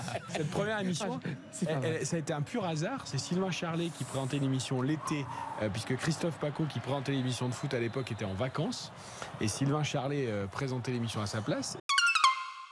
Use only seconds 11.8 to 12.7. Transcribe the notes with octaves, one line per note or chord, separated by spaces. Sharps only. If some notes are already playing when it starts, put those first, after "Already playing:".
C#6
F6
E7
D#6
C6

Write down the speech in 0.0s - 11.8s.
Cette première émission, elle- elle- ça a été un pur hasard. C'est Sylvain Charlet qui présentait l'émission l'été, euh, puisque Christophe Paco qui présentait l'émission de foot à l'époque était en vacances. Et Sylvain Charlet euh, présentait l'émission à sa place.